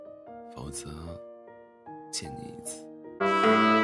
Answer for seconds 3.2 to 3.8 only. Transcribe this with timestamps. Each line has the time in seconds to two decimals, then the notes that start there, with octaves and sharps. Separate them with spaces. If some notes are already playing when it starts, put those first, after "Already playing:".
Already playing: G2 E4
3.43 A2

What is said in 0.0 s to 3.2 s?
否则见你一次，